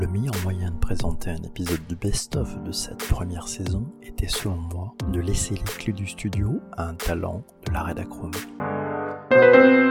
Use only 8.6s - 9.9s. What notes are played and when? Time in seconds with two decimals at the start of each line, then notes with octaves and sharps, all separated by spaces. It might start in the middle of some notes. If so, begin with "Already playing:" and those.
Already playing: G2 D3 G#3 B3
9.31 B2 B3 C5
9.42 B4
9.53 C4 C5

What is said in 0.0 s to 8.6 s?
Le meilleur moyen de présenter un épisode du best-of de cette première saison était selon moi de laisser les clés du studio à un talent de la rédacrome.